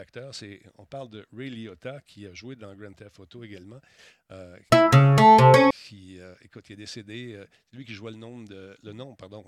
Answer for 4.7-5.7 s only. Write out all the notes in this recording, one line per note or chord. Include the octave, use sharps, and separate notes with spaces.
E4
C#3
A3
C3
C#4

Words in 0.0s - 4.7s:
acteur. C'est, on parle de Ray Liotta, qui a joué dans Grand Theft Auto également. Euh,